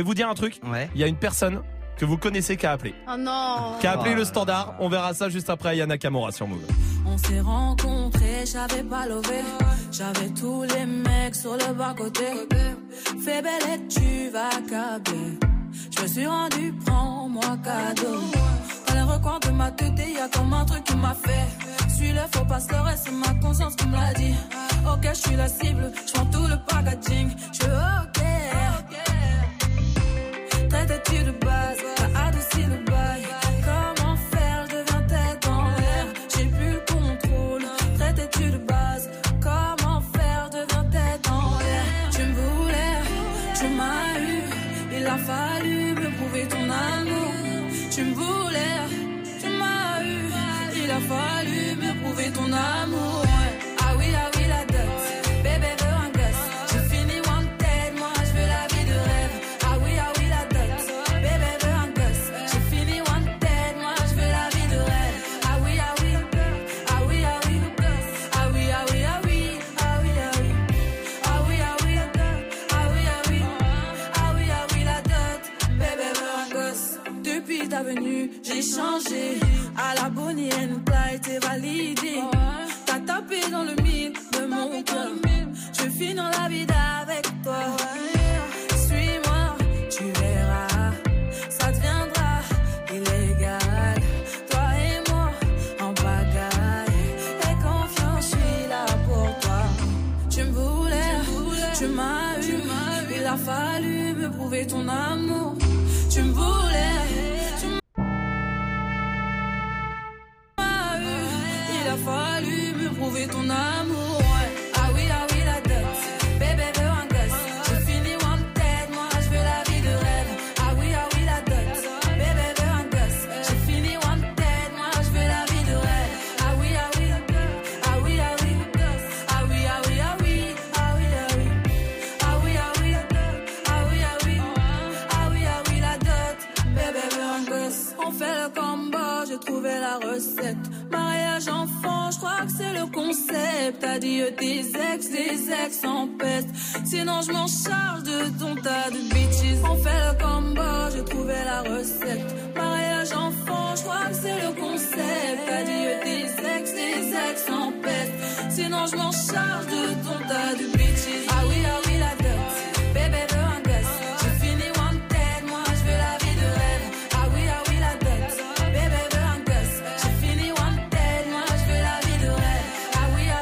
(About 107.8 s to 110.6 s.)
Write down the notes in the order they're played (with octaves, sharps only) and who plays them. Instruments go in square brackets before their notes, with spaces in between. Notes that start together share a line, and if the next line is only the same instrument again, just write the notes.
[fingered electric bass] C2 B2 D#3 [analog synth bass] G3 [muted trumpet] A4